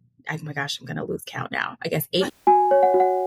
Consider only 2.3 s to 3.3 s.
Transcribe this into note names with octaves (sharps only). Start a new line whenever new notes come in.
F#4 G#5
C#5
F#5
F#4
F#5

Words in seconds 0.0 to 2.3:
oh my gosh, I'm going to lose count now. I guess eight